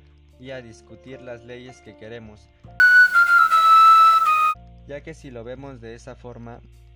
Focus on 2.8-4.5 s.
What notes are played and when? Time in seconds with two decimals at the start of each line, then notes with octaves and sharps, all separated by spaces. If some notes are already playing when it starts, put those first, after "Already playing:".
Already playing: F#6
3.14 F6
3.27 F6
3.38 E6
3.51 E6
4.26 D#6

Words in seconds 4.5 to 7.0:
ya que si lo vemos de esa forma,